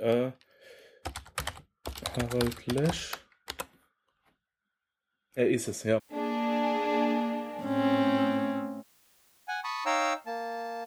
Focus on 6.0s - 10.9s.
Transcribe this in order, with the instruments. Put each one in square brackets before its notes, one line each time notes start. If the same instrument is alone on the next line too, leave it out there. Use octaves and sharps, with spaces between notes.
[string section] A#3 D4 G#4
[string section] A2 [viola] C4 C#4
[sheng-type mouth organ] F#5 G#5
A5 B5 C#6 D#6
D#4 C#5 F5 G5 A#5 E6
A#3 A5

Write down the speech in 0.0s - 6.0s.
Äh, Harald Lesch. Er ist es, ja.